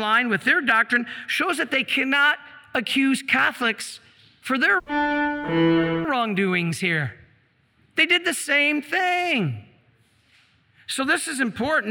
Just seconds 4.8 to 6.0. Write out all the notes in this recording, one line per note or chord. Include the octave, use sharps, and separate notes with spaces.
D4
E3